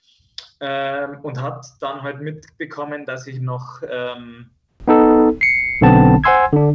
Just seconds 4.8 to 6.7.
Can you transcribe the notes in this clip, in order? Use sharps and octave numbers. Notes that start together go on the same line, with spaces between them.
B3 D#4 A4
C7 C#7
B1 D3 B3 C4 A5
C5 F#5 G#5 C6 E6 G#6
D3 D4